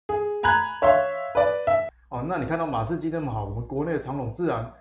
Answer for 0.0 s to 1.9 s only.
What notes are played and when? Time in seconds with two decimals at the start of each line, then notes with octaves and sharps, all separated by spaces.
0.09 G#4
0.43 G#5 A#5 B5 F#6 G#6
0.82 C#5 E5 F5 C6
1.35 B4 D5
1.67 E5